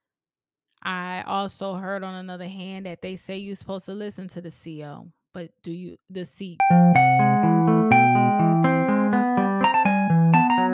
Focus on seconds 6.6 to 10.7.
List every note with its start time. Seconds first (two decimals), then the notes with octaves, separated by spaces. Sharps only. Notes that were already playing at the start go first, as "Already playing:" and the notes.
Already playing: G5
6.70 F3
6.95 C3 F#5
7.19 G#3
7.43 E3
7.68 A3
7.91 B2 G5
8.15 G#3
8.39 E3
8.64 C4
8.88 G#3
9.13 B3
9.37 G3
9.61 C4 A#5
9.74 A5
9.85 G3 G#5
10.10 E3
10.34 B3 A5
10.50 A#5
10.58 F#3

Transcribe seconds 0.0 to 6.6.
I also heard on another hand that they say you're supposed to listen to the CO, but do you the C